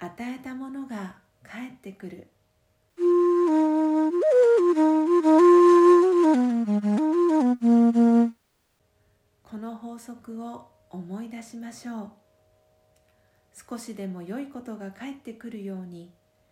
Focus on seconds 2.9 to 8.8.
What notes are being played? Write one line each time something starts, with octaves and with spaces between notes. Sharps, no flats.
F4
D#4
F4
D#5
B4
A#4
F4
D#4
F4
D#4
F4
F#4
F4
D#4
B3
A#3
G#3
G#3
D#4
F4
D#4
B3
A#3
A#3